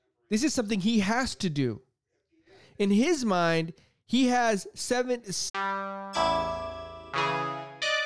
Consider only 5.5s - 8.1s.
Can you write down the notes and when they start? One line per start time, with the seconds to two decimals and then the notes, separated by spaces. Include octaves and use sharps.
5.54 G3
6.13 A1 E2 E4 D6 G#6 E7
7.14 C#3 E3 G#4
7.82 D5 D#5 D6 F#6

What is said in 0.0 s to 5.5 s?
this is something he has to do. In his mind, he has seven,